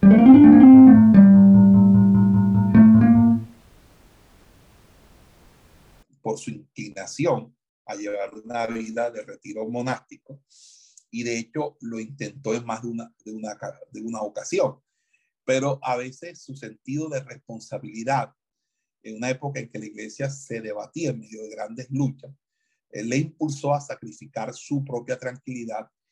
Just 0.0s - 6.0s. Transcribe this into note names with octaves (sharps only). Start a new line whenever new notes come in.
G3
A3
A#3
C4
A2 D4
A3
A2 A#3
C4
A2
A3
A2
A2 G3
A2
A2
A2
A2
A2
A2
A2
A2 A3
A2
A#3
A2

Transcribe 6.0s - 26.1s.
por su inclinación a llevar una vida de retiro monástico. Y de hecho lo intentó en más de una, de una, de una ocasión, pero a veces su sentido de responsabilidad en una época en que la iglesia se debatía en medio de grandes luchas, le impulsó a sacrificar su propia tranquilidad